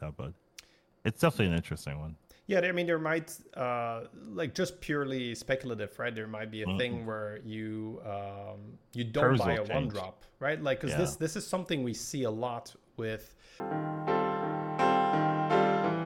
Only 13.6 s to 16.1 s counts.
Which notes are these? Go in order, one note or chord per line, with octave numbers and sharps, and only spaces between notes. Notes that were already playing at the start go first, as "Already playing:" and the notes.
Already playing: D#3 G3 C4 F4 A4
D#3
G3 C4 F4 A4
D#3
G3 C4 F4 A4
D#3
G3 C4 F4 A4
E3